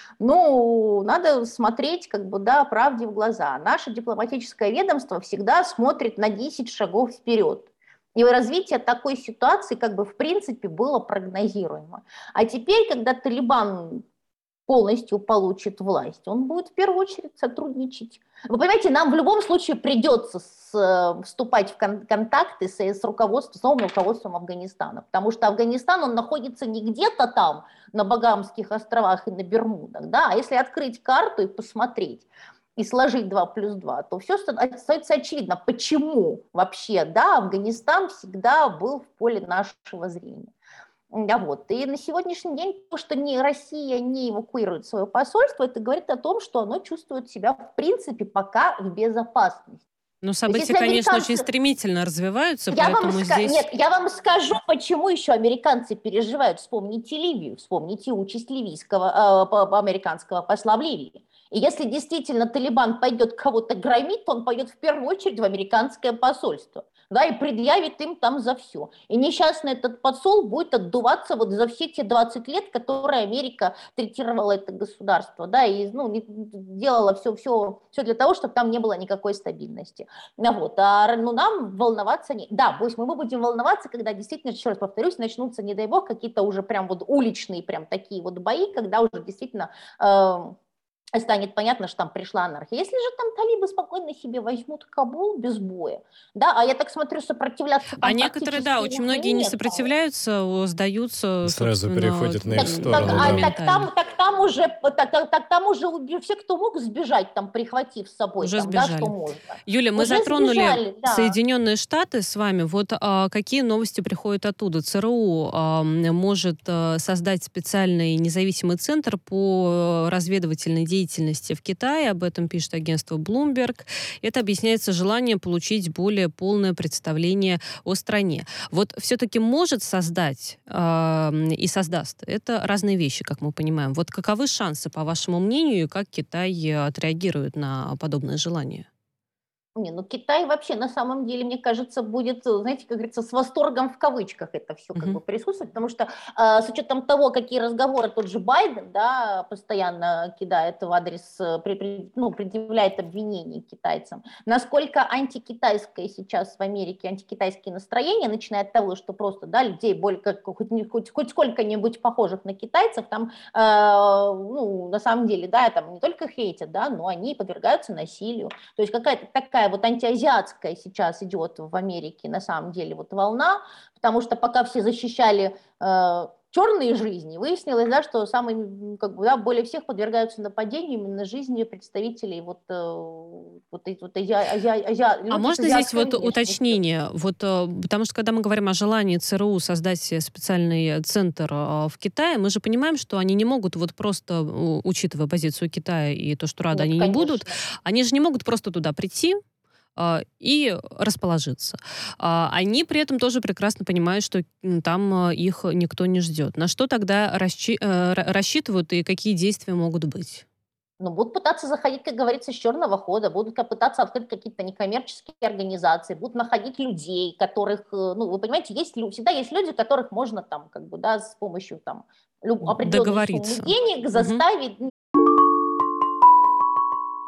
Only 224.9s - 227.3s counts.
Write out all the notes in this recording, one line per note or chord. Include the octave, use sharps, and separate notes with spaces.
D4 F4 A4 C#6
D6
C#6
C6
C6
B5
C6
C#6
C#6
C6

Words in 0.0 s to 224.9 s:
ну, надо смотреть, как бы, да, правде в глаза. Наше дипломатическое ведомство всегда смотрит на 10 шагов вперед, и развитие такой ситуации как бы в принципе было прогнозируемо. А теперь, когда Талибан полностью получит власть, он будет в первую очередь сотрудничать. Вы понимаете, нам в любом случае придется с, э, вступать в кон- контакты с, с руководством, с новым руководством Афганистана, потому что Афганистан, он находится не где-то там, на Багамских островах и на Бермудах, да, а если открыть карту и посмотреть, и сложить 2 плюс 2, то все становится очевидно, почему вообще да, Афганистан всегда был в поле нашего зрения. Да, вот. И на сегодняшний день то, что ни Россия не эвакуирует свое посольство, это говорит о том, что оно чувствует себя в принципе пока в безопасности. Ну, события, конечно, очень стремительно развиваются, я поэтому вам здесь... Нет, я вам скажу, почему еще американцы переживают. Вспомните Ливию, вспомните участь ливийского, э, американского посла в Ливии. И если действительно Талибан пойдет кого-то громить, то он пойдет в первую очередь в американское посольство, да, и предъявит им там за все. И несчастный этот посол будет отдуваться вот за все те 20 лет, которые Америка третировала это государство, да, и ну, делала все, все, все для того, чтобы там не было никакой стабильности. Ну, вот, а ну, нам волноваться не... Да, пусть мы будем волноваться, когда действительно, еще раз повторюсь, начнутся, не дай бог, какие-то уже прям вот уличные прям такие вот бои, когда уже действительно э, станет понятно, что там пришла анархия. Если же там талибы спокойно себе возьмут Кабул без боя, да, а я так смотрю, сопротивляться А некоторые, да, очень многие не сопротивляются, сдаются. Сразу переходят на их сторону. Так, да. а, так, там, так там уже, так, так, там уже все, кто мог сбежать, там прихватив с собой, уже там, сбежали. да, что можно. Юля, мы уже затронули сбежали, да. Соединенные Штаты с вами. Вот а, какие новости приходят оттуда? ЦРУ а, может а, создать специальный независимый центр по разведывательной деятельности деятельности в Китае, об этом пишет агентство Bloomberg. Это объясняется желанием получить более полное представление о стране. Вот все-таки может создать э, и создаст. Это разные вещи, как мы понимаем. Вот каковы шансы, по вашему мнению, и как Китай отреагирует на подобное желание? Не, ну Китай вообще на самом деле, мне кажется, будет, знаете, как говорится, с восторгом в кавычках это все как mm-hmm. бы присутствовать, потому что э, с учетом того, какие разговоры тот же Байден, да, постоянно кидает в адрес, э, при, при, ну, предъявляет обвинения китайцам, насколько антикитайское сейчас в Америке, антикитайские настроения, начиная от того, что просто, да, людей более, как, хоть, хоть, хоть сколько-нибудь похожих на китайцев, там, э, ну, на самом деле, да, там не только хейтят, да, но они подвергаются насилию, то есть какая-то такая такая вот антиазиатская сейчас идет в Америке на самом деле вот волна, потому что пока все защищали э, черные жизни, выяснилось, да, что самые, как бы, да, более всех подвергаются нападению именно жизни представителей вот, э, вот, вот ази, ази, ази, А можно здесь вот уточнение? Вот, э, потому что когда мы говорим о желании ЦРУ создать специальный центр э, в Китае, мы же понимаем, что они не могут вот просто, учитывая позицию Китая и то, что рады вот, они конечно. не будут, они же не могут просто туда прийти, и расположиться. А, они при этом тоже прекрасно понимают, что там а, их никто не ждет. На что тогда расчи- э, рассчитывают и какие действия могут быть? ну, будут пытаться заходить, как говорится, с черного хода, будут пытаться открыть какие-то некоммерческие организации, будут находить людей, которых, э, ну, вы понимаете, есть, всегда есть люди, которых можно там, как бы, да, с помощью там определенную сумму денег заставить, угу.